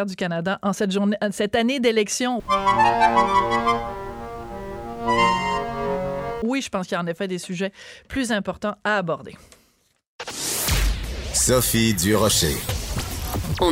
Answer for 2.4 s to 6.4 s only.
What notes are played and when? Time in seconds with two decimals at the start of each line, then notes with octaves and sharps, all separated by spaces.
2.49 G3 C6 D6
2.66 A#2 B5 C#6
2.78 A5
2.82 A#3 G#5 A#5
2.99 A#2 G5 A5
3.16 G3 B5 C#6
3.26 D6
3.33 A#2 B5 C#6
3.50 A#3 B5 C#6
3.66 A#2 C6 D6
3.84 G3
3.99 A#2
4.17 A#3
4.33 A#2
4.50 G3
4.66 A#2
4.84 A#3
5.01 A#2
5.07 B5
5.16 F#3 A#5 C6
5.34 C#3
5.50 A#3
5.67 C#3
5.84 F#3
6.00 C#3
6.17 A#3